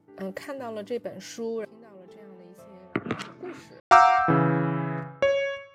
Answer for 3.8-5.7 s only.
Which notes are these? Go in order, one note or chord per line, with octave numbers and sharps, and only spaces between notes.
F5 F#5 A#5 D6 E6 G6
C#3 E3
C#5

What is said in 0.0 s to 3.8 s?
嗯看到了这本书，听到了这样的一些故事。